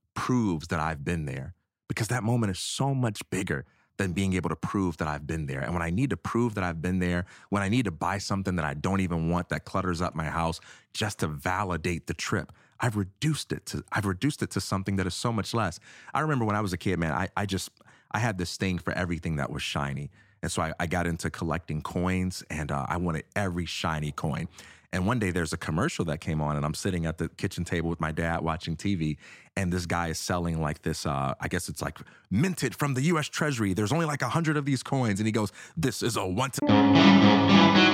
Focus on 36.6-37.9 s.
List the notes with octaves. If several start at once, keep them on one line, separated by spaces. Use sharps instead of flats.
D4
G#2 C#4
E3 G3
G#2
E3 G3
F#3 D#4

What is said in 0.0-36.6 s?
proves that I've been there. Because that moment is so much bigger than being able to prove that I've been there. And when I need to prove that I've been there, when I need to buy something that I don't even want that clutters up my house just to validate the trip, I've reduced it to I've reduced it to something that is so much less. I remember when I was a kid, man, I, I just I had this thing for everything that was shiny. And so I, I got into collecting coins and uh, I wanted every shiny coin. And one day there's a commercial that came on, and I'm sitting at the kitchen table with my dad watching TV, and this guy is selling like this. Uh, I guess it's like minted from the U.S. Treasury. There's only like a hundred of these coins, and he goes, "This is a once